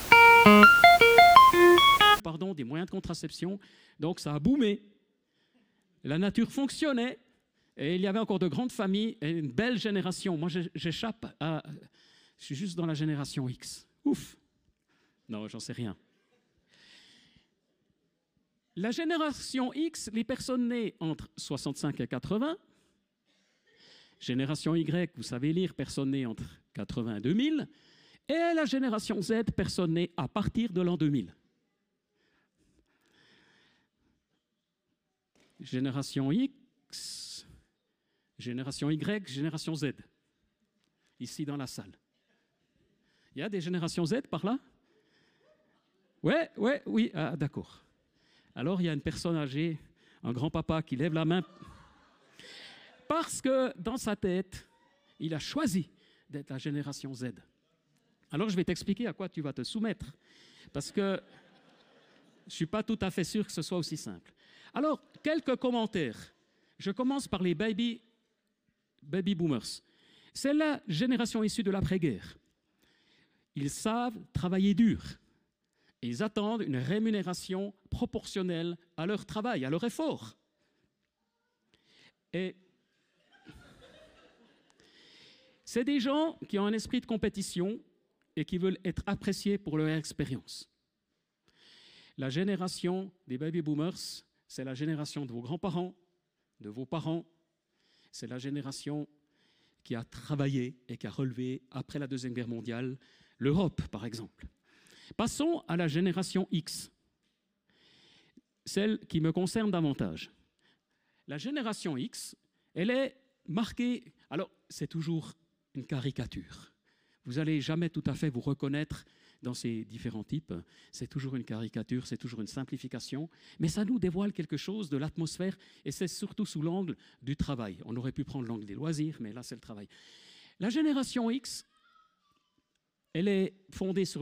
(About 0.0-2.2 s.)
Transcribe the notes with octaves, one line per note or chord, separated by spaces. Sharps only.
A#4
G#3
F6
F5
A#4
F5
C6
F4
C#6
G#4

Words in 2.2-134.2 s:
pardon, des moyens de contraception. Donc ça a boomé. La nature fonctionnait. Et il y avait encore de grandes familles et une belle génération. Moi, j'échappe à je suis juste dans la génération X. Ouf Non, j'en sais rien. La génération X, les personnes nées entre 65 et 80. Génération Y, vous savez lire, personnes nées entre 80 et 2000. Et la génération Z, personnes nées à partir de l'an 2000. Génération X, génération Y, génération Z. Ici dans la salle. Il y a des générations Z par là? Ouais, ouais, oui, ah, d'accord. Alors il y a une personne âgée, un grand-papa qui lève la main. Parce que dans sa tête, il a choisi d'être la génération Z. Alors je vais t'expliquer à quoi tu vas te soumettre. Parce que je ne suis pas tout à fait sûr que ce soit aussi simple. Alors, quelques commentaires. Je commence par les baby, baby boomers. C'est la génération issue de l'après-guerre. Ils savent travailler dur. Ils attendent une rémunération proportionnelle à leur travail, à leur effort. Et c'est des gens qui ont un esprit de compétition et qui veulent être appréciés pour leur expérience. La génération des baby boomers, c'est la génération de vos grands-parents, de vos parents, c'est la génération qui a travaillé et qui a relevé, après la Deuxième Guerre mondiale, l'Europe, par exemple. Passons à la génération X, celle qui me concerne davantage. La génération X, elle est marquée, alors c'est toujours une caricature. Vous n'allez jamais tout à fait vous reconnaître dans ces différents types. C'est toujours une caricature, c'est toujours une simplification, mais ça nous dévoile quelque chose de l'atmosphère, et c'est surtout sous l'angle du travail. On aurait pu prendre l'angle des loisirs, mais là c'est le travail. La génération X, elle est fondée sur